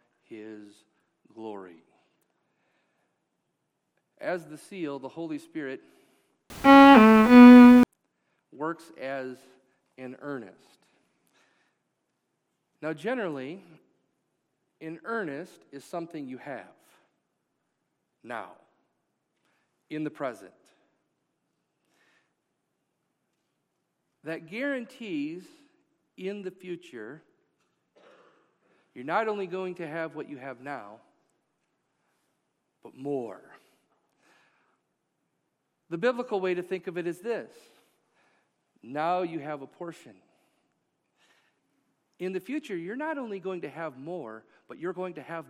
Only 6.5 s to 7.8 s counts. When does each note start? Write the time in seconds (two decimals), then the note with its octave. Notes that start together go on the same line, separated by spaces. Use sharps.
6.65 C#4
6.97 A3
7.29 B3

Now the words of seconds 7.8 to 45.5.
works as in earnest. Now, generally, in earnest is something you have now, in the present. That guarantees in the future you're not only going to have what you have now, but more. The biblical way to think of it is this now you have a portion. In the future, you're not only going to have more, but you're going to have